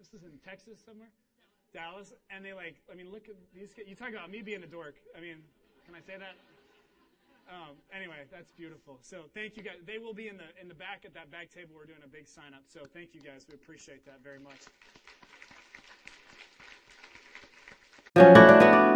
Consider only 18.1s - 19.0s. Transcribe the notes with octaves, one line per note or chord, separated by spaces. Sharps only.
F3 F#3 C#4
A3 E4 F#4 D5
D4
B3 F#4
D5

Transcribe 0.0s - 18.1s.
This is in Texas somewhere, Dallas, Dallas and they like. I mean, look at these. You talk about me being a dork. I mean, can I say that? Um, anyway, that's beautiful. So thank you guys. They will be in the in the back at that back table. We're doing a big sign up. So thank you guys. We appreciate that very much.